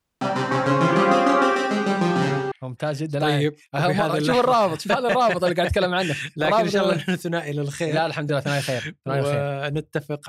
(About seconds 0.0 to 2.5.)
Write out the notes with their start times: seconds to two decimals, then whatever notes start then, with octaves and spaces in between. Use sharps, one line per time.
0.21 C3 G3
0.36 C3 C4
0.51 C3 C#4
0.66 C#3
0.81 E3 F4
0.90 G4
0.96 G3 G#4
1.11 C4 G#4
1.26 C#4 G4
1.41 C4 G4
1.56 C4
1.71 G#3
1.86 G3
2.01 F3
2.16 C3
2.22 C#3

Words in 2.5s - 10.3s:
ممتاز جدا. طيب بهذا شوف الرابط شوف هذا الرابط اللي قاعد اتكلم عنه. لكن إن شاء الله ال- إحنا ثنائي للخير. لا الحمد لله ثنائي خير ثنائي خير. ونتفق